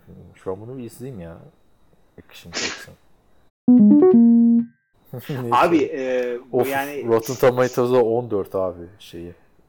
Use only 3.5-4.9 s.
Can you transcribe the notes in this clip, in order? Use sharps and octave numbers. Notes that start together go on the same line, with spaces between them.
B3
G#3
D4
F#4
A#3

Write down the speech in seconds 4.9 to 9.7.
Abi e, of, yani Rotten Tomatoes'da 14 abi şeyi.